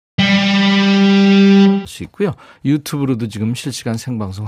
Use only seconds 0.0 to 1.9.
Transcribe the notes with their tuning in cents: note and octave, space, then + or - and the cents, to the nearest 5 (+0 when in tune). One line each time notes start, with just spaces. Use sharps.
G3 +10